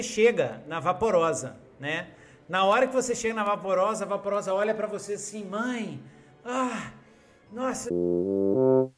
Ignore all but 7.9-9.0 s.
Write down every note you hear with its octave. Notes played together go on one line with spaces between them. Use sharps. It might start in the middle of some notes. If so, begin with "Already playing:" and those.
Already playing: F2
G2
C3